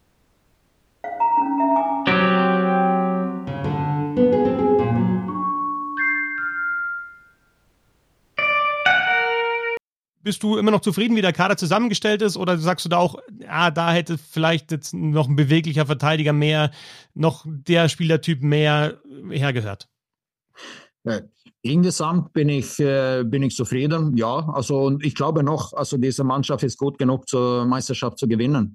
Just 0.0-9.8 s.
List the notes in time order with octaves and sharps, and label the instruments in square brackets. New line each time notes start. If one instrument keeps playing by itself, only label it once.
[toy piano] F5
A#5
C#4 D4
E5 A#5
G#5 D6
[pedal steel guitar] F#3 C4 G4
[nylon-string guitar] C#3
D3
B3
G#4
C4
G#4
A#2
F#3
[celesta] D4 C#6
G6 A6 C7
F6
[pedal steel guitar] D5
F#5
A#4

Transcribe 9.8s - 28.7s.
bist du immer noch zufrieden, wie der Kader zusammengestellt ist? Oder sagst du da auch, ja, da hätte vielleicht jetzt noch ein beweglicher Verteidiger mehr, noch der Spielertyp mehr hergehört? Insgesamt bin ich, äh, bin ich zufrieden, ja. Also und ich glaube noch, also diese Mannschaft ist gut genug zur Meisterschaft zu gewinnen.